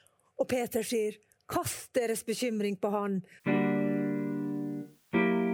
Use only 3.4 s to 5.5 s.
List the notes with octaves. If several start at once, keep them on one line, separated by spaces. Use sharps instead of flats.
D3 G3 A#3 D4 F#4
F#3 A#3 E4 G4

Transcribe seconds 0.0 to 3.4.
Og Peter sier, Kast deres bekymring på han,